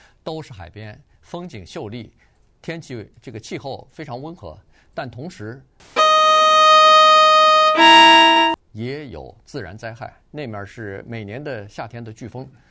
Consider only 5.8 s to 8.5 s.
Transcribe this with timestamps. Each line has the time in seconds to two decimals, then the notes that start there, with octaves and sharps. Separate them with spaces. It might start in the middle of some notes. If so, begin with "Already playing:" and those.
5.97 D#5
7.75 E4 A#5